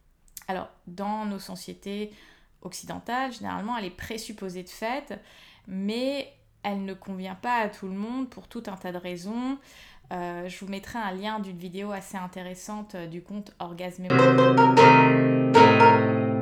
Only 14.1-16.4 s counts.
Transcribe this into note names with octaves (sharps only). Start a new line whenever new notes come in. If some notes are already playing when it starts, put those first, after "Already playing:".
Already playing: C3 D#3 F#3
C5
C5
A#4
C3 D#3 A3 C4 D#4 A#4
A2 A3 C4 D#4 A#4
A#4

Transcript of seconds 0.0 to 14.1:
Alors, dans nos sociétés occidentales, généralement, elle est présupposée de fait, mais elle ne convient pas à tout le monde pour tout un tas de raisons. Euh, je vous mettrai un lien d'une vidéo assez intéressante euh, du compte Orgasme et